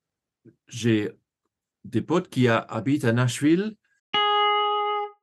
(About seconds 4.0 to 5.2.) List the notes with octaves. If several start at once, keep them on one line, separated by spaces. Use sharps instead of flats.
G#4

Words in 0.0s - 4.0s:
j'ai des potes qui a- habitent à Nashville